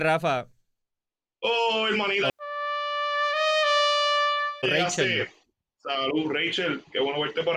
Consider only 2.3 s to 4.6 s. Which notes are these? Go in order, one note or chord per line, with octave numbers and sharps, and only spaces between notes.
D5
D#5
D5